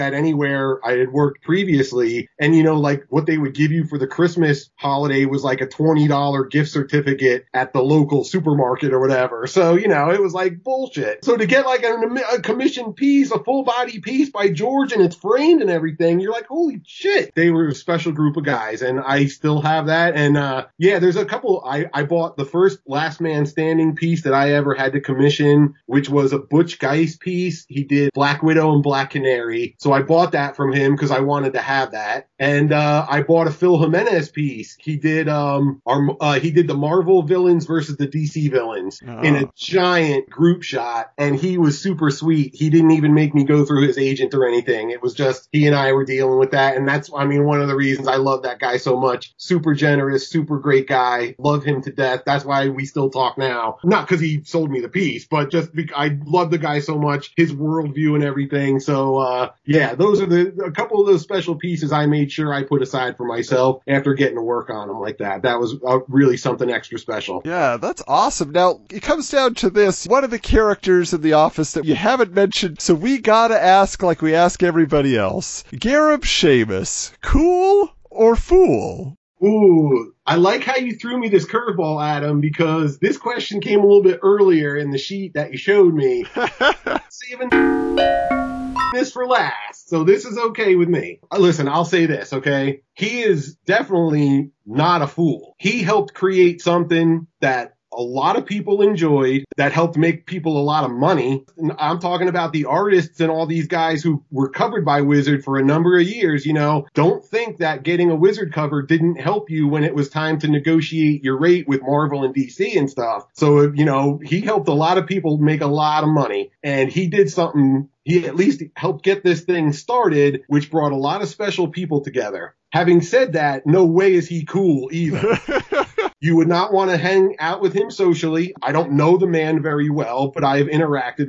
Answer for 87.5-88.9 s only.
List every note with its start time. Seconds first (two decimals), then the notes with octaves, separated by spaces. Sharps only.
87.52 C#4 D#4 F4 A4
87.98 C#5 D#5 F5
88.31 C4
88.76 B5 C6 E6 A#6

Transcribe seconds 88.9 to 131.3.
this for last, so this is okay with me. Uh, Listen, I'll say this, okay? He is definitely not a fool. He helped create something that a lot of people enjoyed that helped make people a lot of money. And I'm talking about the artists and all these guys who were covered by Wizard for a number of years, you know, don't think that getting a Wizard cover didn't help you when it was time to negotiate your rate with Marvel and DC and stuff. So, you know, he helped a lot of people make a lot of money and he did something he at least helped get this thing started, which brought a lot of special people together. Having said that, no way is he cool either. You would not want to hang out with him socially. I don't know the man very well, but I have interacted